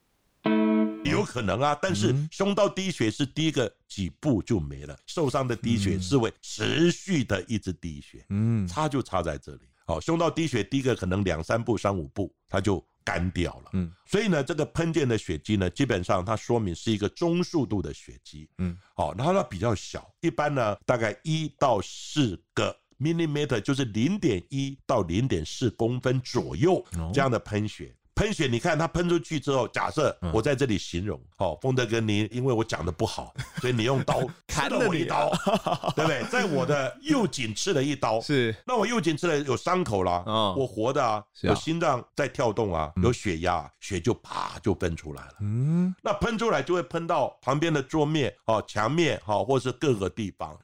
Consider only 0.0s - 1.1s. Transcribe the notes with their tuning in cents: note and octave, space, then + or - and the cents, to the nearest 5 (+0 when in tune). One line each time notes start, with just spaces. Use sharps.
A3 -15 E4 -40